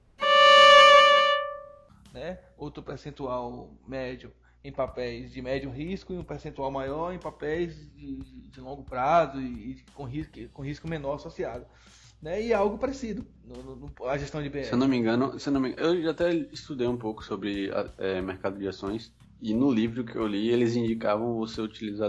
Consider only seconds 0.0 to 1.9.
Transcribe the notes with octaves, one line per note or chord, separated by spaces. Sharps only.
C#5 D5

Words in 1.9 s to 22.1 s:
né? outro percentual médio em papéis de médio risco e um percentual maior em papéis de, de longo prazo e, e, com, risco, com risco menor associado. Né? E algo parecido no, no, a gestão de BR. Se eu não me engano, se eu, não me, eu já até estudei um pouco sobre é, mercado de ações e no livro que eu li eles indicavam você utilizar